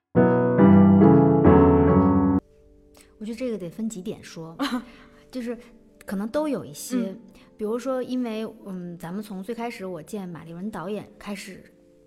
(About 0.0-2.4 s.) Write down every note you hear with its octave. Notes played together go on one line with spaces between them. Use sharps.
B2 F#3 B3 E4
G2 E3 G3
C#3 E3 A3
E2 D3 F#3 A3 C#4
G2 F#3 C#4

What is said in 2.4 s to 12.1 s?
我觉得这个得分几点说，就是可能都有一些，比如说，因为嗯，咱们从最开始我见马丽文导演开始